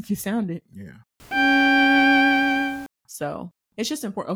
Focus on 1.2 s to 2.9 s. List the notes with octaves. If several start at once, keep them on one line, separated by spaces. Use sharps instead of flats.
C#4 G5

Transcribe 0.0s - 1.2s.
like it sounded. yeah,